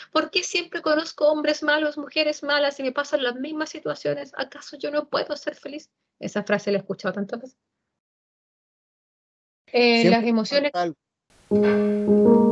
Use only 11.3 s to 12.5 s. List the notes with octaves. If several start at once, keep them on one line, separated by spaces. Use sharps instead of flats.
G#3
G#3
A#3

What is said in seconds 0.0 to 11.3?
¿Por qué siempre conozco hombres malos, mujeres malas y me pasan las mismas situaciones? ¿Acaso yo no puedo ser feliz? Esa frase la he escuchado tantas veces. Eh, las emociones